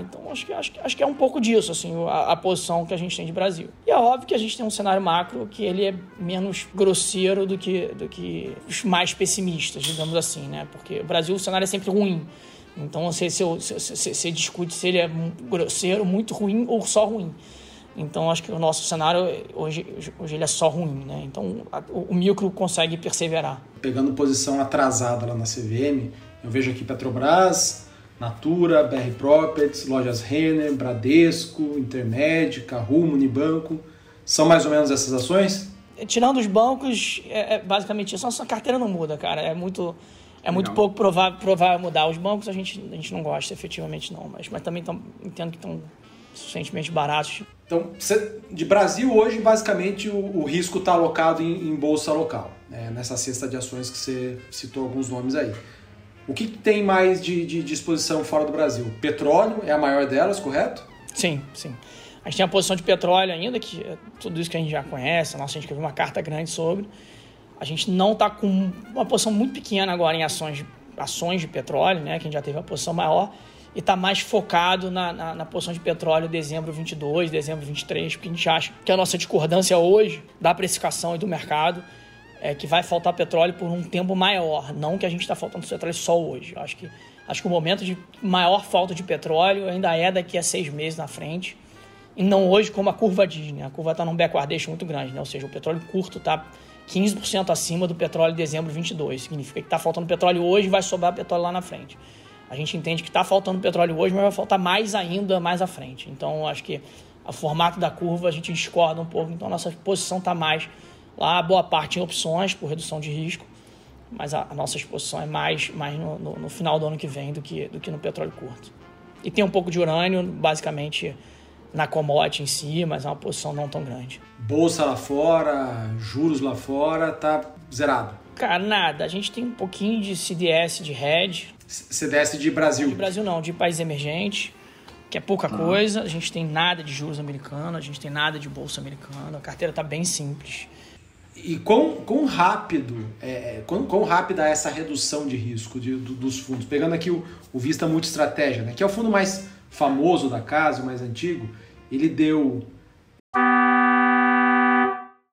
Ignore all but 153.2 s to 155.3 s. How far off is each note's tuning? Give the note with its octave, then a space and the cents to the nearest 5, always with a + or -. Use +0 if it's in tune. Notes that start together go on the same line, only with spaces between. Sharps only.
B3 +5 G4 -20